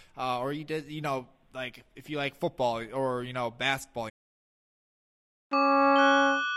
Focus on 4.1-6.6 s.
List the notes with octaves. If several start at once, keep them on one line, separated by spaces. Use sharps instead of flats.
C#4 D6
F#6 G7